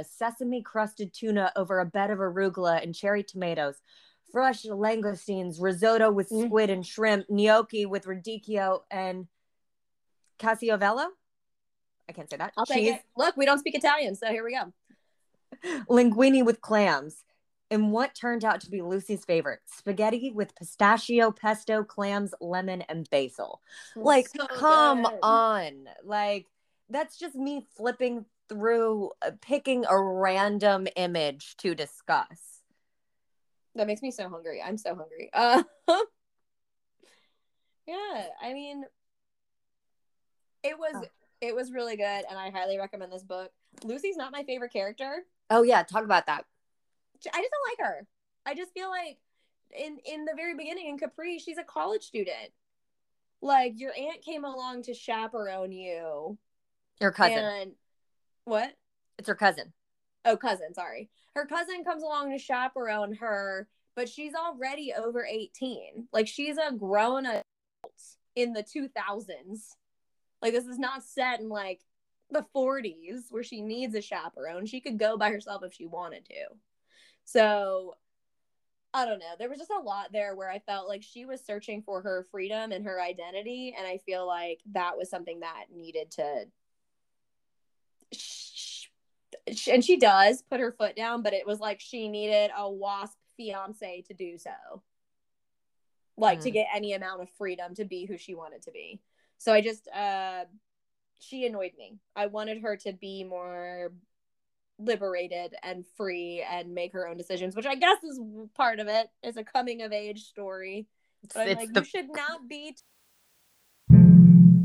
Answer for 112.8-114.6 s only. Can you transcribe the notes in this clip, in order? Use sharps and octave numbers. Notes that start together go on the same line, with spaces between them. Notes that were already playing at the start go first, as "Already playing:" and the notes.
C3 D#3 F3 G#3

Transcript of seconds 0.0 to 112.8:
sesame crusted tuna over a bed of arugula and cherry tomatoes, fresh langoustines, risotto with Mm. squid and shrimp, gnocchi with radicchio and casiovello. I can't say that. I'll take it. Look, we don't speak Italian, so here we go. Linguini with clams, and what turned out to be Lucy's favorite spaghetti with pistachio, pesto, clams, lemon, and basil. Like, So come good. on. Like, that's just me flipping through, uh, picking a random image to discuss. That makes me so hungry. I'm so hungry. Uh, yeah, I mean, it was Oh. it was really good, and I highly recommend this book. Lucy's not my favorite character. Oh, yeah, talk about that. I just don't like her. I just feel like in in the very beginning in Capri, she's a college student. Like your aunt came along to chaperone you, Your cousin. and what? it's her cousin. Oh, cousin. Sorry, her cousin comes along to chaperone her, but she's already over eighteen. Like she's a grown adult in the two thousands. Like this is not set in like the 40s where she needs a chaperone. She could go by herself if she wanted to. So I don't know. There was just a lot there where I felt like she was searching for her freedom and her identity. And I feel like that was something that needed to. And she does put her foot down, but it was like she needed a wasp fiance to do so. Like to Mm. get any amount of freedom to be who she wanted to be. So I just, uh, she annoyed me. I wanted her to be more liberated and free and make her own decisions, which I guess is part of it. It's a coming of age story. But I'm It's like, the- you should not be